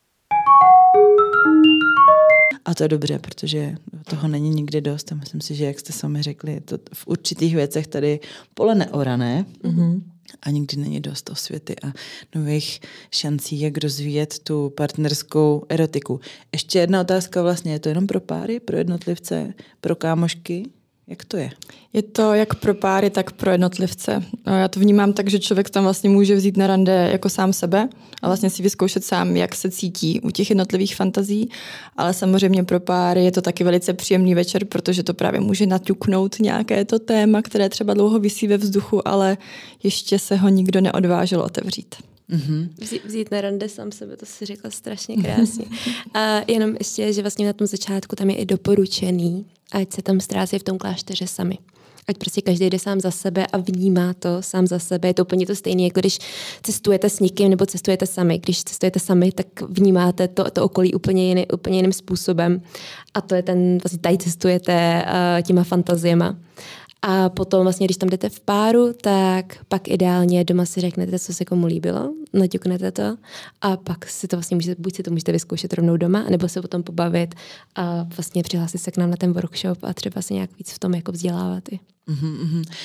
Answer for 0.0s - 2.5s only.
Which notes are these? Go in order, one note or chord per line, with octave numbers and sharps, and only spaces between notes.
G#5
C#6
F#5
G#4
E6
F6
D#4
F7
F6
C#6
D#5
C7